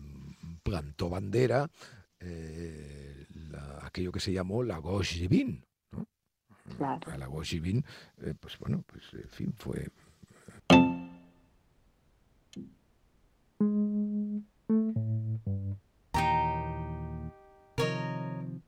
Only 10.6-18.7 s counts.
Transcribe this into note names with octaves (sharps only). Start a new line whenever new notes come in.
F2 A5
G#3
A3
A2
G2
D#2 A#2 E3 D#4 G4 A#5
C3 D#3 F3 A#4 C#5 D#5